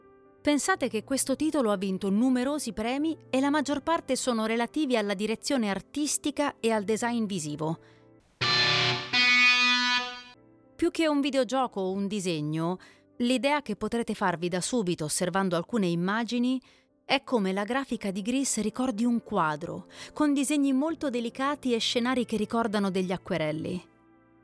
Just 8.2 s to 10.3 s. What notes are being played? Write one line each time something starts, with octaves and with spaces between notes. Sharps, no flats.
B2 D5
B3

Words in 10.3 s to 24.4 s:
Più che un videogioco o un disegno, L'idea che potrete farvi da subito osservando alcune immagini è come la grafica di Gris ricordi un quadro, con disegni molto delicati e scenari che ricordano degli acquerelli.